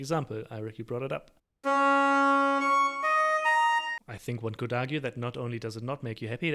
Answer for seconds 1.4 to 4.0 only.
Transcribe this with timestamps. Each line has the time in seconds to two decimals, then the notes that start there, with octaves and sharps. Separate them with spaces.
1.65 C#4
2.61 C#6
3.03 D#5
3.45 A#5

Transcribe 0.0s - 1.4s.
example. Eric you brought it up.